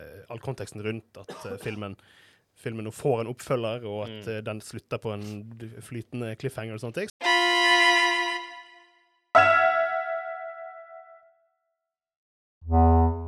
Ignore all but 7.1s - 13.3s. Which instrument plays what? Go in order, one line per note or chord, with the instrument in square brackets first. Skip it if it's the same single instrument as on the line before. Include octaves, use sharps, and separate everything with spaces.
[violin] F4 B5
[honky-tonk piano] E5 F#5 F6 G#6 E7
[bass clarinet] E2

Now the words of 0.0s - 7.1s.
all konteksten rundt at eh, filmen filmen nå får en oppfølger, og at Mm. eh, den slutter på en flytende cliffhanger og sånne ting.